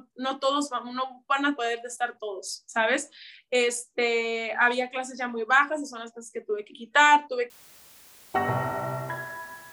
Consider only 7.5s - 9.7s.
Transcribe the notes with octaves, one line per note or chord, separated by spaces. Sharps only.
G1 G4 F#5 C#6 E6 A#6
C2
B5 G#6